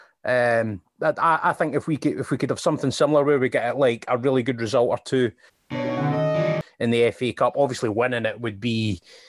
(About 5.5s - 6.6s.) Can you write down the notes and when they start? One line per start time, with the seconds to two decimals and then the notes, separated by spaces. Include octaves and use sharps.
5.72 B2 D4 C#5
5.83 D#4 F#4 C#5
5.97 D3 C#4 F#5
6.12 D#3 A4 D#5
6.35 E3 G3 F4 D5